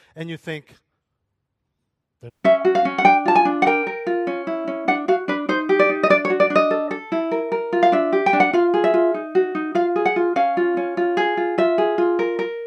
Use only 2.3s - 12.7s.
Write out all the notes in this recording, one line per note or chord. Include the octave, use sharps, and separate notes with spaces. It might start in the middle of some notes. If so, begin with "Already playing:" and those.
C#4 E5
F#4
F5
C#4
F#5
D4 G5
F4 A5
G#5
D4
F#5
A#4 G5
A#4
F4
C#4
E4
C#4
D4 F#5
F#4 F5
D4 B4
D#4 C5
G4
D5
D#4
D#5
D4 D5
C#5
F#4
D5
D4
D#5
A4
A4
E4
A#4
A#4
F4
F5
D4 E5
G4
G5
D4
F#5
F4 F5
G#4
E5
F4
D#4
F#4
D#4
F4 F5
G#4
F#5
F4
C#4 F5
F4
C#4
F4
G#4
F4
F4 E5
G#4
F4
A#4
A#4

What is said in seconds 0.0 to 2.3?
And you think, they're